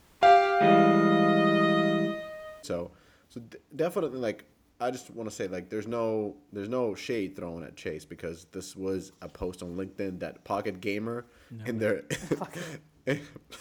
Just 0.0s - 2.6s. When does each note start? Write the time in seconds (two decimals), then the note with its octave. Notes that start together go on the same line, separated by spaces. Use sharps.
0.23 G4 F5
0.61 E3 G3 G#3 D#5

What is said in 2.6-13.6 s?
So so d- definitely like. I just want to say like there's no there's no shade thrown at Chase because this was a post on LinkedIn that Pocket Gamer in their